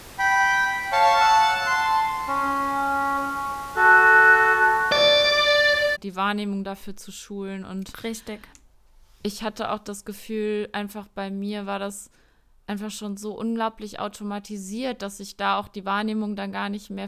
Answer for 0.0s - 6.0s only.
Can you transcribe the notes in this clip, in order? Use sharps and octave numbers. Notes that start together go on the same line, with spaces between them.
G5 B5
C#5 F5 A5 C#6
F#5 E6
C6
C#4
F#4 A4 F#6
D5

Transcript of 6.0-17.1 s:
Die Wahrnehmung dafür zu schulen und. Richtig. Ich hatte auch das Gefühl, einfach bei mir war das einfach schon so unglaublich automatisiert, dass ich da auch die Wahrnehmung dann gar nicht mehr